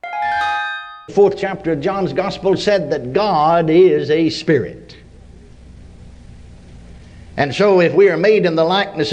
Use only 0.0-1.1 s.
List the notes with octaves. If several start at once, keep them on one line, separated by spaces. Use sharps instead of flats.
F5
G#5
A6
G6
D#6